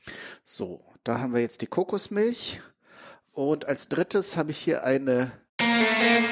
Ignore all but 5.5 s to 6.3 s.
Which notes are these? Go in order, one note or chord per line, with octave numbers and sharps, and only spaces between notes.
A#3
A3
A#3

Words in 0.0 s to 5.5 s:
So, da haben wir jetzt die Kokosmilch. Und als drittes habe ich hier eine